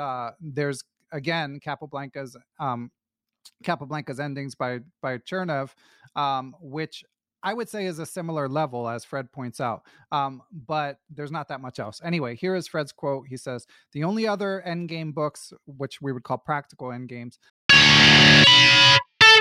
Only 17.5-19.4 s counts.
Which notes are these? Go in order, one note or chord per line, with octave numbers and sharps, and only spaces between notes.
D2 C#5
C#5 B5
A4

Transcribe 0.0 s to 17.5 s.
uh there's again capablanca's um capablanca's endings by by chernev um which I would say is a similar level, as Fred points out. Um, but there's not that much else. Anyway, here is Fred's quote. He says, The only other endgame books, which we would call practical endgames,